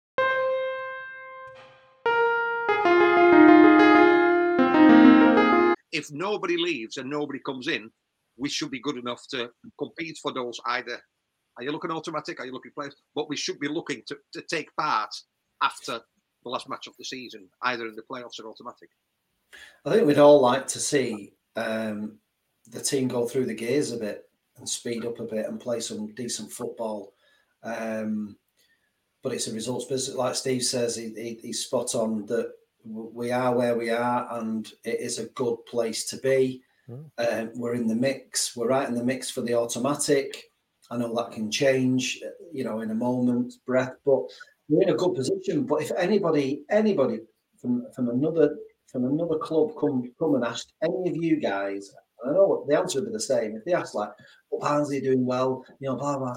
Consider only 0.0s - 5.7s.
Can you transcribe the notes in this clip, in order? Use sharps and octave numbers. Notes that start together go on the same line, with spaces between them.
C5
A#4
G#4
F4
G#4
F4
D#4
F4
G#4
G#4
F4
C4
D#4
A#3
C4
A#4
G#4
F4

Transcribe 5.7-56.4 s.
if nobody leaves and nobody comes in, we should be good enough to compete for those either. Are you looking automatic? Are you looking players? But we should be looking to, to take part after the last match of the season, either in the playoffs or automatic. I think we'd all like to see um, the team go through the gears a bit and speed up a bit and play some decent football. Um, but it's a results business. Like Steve says, he, he, he's spot on that we are where we are and it is a good place to be. Mm. Um, we're in the mix. We're right in the mix for the automatic. I know that can change, you know, in a moment's breath, but we're in a good position. But if anybody, anybody from from another from another club come come and ask any of you guys, I know the answer would be the same. If they ask like, "What well, Barnsley doing well?" You know, blah blah.